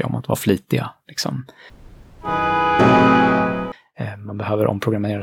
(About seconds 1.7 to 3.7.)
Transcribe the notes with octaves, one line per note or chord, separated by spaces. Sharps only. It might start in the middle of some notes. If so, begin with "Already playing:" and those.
F#2 D#3 E4 G#4 B4
B1 A2 C3 F#3 C4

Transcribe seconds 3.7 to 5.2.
Eh, man behöver omprogrammera